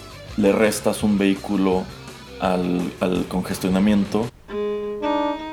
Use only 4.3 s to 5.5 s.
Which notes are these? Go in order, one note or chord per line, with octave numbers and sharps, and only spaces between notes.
G#3
D4 D#4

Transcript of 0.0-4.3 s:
le restas un vehículo al, congestionamiento.